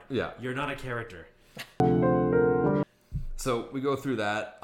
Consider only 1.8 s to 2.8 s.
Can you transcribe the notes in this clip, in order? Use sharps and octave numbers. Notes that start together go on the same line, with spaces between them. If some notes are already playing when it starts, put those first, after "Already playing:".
Already playing: D2 C3 F3 A3 F#5
C5
A#4
D3 G3